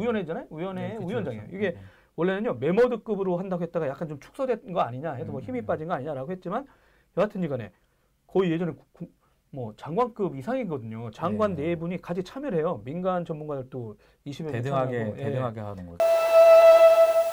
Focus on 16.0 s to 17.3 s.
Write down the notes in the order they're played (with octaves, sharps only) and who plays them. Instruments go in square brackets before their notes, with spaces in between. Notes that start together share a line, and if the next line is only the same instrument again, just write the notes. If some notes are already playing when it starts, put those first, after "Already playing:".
Already playing: [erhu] E5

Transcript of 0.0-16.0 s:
위원회잖아요. 위원회 네, 그쵸, 위원장이에요. 그쵸. 이게 네. 원래는요 메모드급으로 한다고 했다가 약간 좀 축소된 거 아니냐 해서 뭐 음. 힘이 빠진 거 아니냐라고 했지만 여하튼 이간에 거의 예전에 구- 구- 뭐 장관급 이상이거든요. 장관 네. 네 분이 같이 참여를 해요. 민간 전문가들도 20여 대등하게 대등하게 하는 거죠.